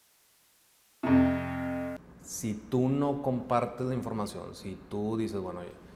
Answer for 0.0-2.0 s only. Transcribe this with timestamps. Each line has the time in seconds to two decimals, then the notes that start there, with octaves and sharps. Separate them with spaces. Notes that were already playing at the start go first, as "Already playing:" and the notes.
1.03 F2 C3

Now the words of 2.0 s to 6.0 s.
si tú no compartes la información, si tú dices, bueno,